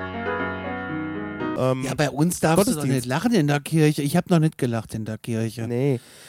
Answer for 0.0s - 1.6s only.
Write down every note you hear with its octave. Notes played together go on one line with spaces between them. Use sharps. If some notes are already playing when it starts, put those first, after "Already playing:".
Already playing: F#2 A#4 C#5
A#3
G#4 B4
F#2
B3 C#4
D#3
G#3
B2 D#4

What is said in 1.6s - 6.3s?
Ähm, Ja, bei uns darfst du doch nicht lachen in der Kirche. Ich habe noch nicht gelacht in der Kirche. nee.